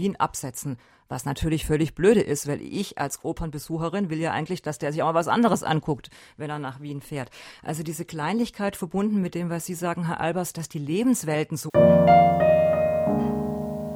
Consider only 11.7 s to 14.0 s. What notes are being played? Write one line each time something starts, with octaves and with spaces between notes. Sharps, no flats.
F2 D#3 A#3 D5
F5
D#5
D#5
D#2 D3 G#3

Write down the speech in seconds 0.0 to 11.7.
Wien absetzen. Was natürlich völlig blöde ist, weil ich als Opernbesucherin will ja eigentlich, dass der sich auch mal was anderes anguckt, wenn er nach Wien fährt. Also diese Kleinlichkeit verbunden mit dem, was Sie sagen, Herr Albers, dass die Lebenswelten so